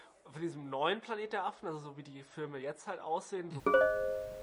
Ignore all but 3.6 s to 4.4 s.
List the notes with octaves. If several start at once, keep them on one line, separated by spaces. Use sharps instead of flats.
G#4
C5
D#5